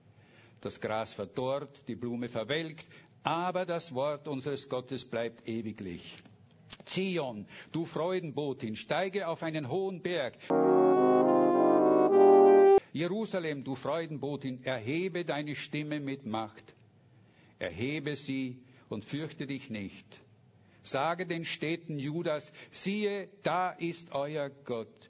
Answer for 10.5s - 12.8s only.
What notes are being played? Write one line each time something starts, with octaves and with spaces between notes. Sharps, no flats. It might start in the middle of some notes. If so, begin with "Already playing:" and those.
Already playing: D#3 F#3 A#3 C#4
F#4
C3 D#3 G#3 C4 D#4
F4
D3 G3 C4 D#4
F#4
B2 G#3 B3 D4 F4 G4